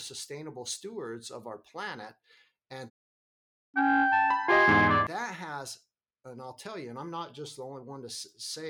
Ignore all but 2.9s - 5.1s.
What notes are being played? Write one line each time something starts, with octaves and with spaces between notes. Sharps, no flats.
C#4 G5
A5
B5
F4 G4 D#5 G#5 C6
E2 G#2
D5